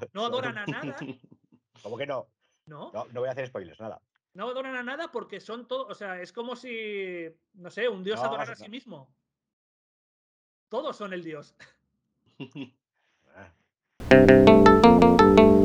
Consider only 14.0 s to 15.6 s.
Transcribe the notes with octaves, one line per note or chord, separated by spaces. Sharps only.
G2 C3
C3
A3
A4
F2 A#3
A#3
G2 A4
A3